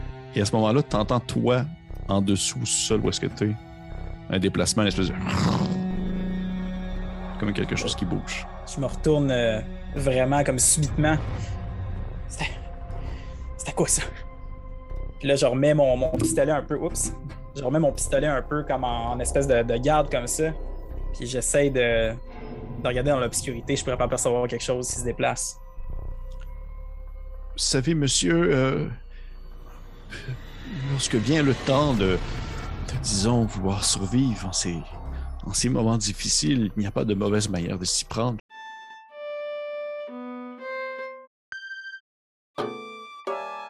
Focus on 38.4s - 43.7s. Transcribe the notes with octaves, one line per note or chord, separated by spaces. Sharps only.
A5
D5
B3
C5
G6
C#3 F3 A3 B3 F4 G4 D6
G3 A#3 C#5 E5 G#5 A5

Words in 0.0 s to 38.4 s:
Et à ce moment-là, tu entends toi, en dessous, seul où est-ce que tu es, un déplacement, une espèce de... Comme quelque chose qui bouge. Je me retourne euh, vraiment comme subitement. C'était. C'était quoi ça? Puis là, je remets mon, mon pistolet un peu. Oups! Je remets mon pistolet un peu comme en, espèce de, de garde comme ça. Puis j'essaie de, de regarder dans l'obscurité. Je pourrais pas percevoir quelque chose qui se déplace. Vous savez, monsieur, euh, lorsque vient le temps de, disons, vouloir survivre en ces, en ces moments difficiles, il n'y a pas de mauvaise manière de s'y prendre.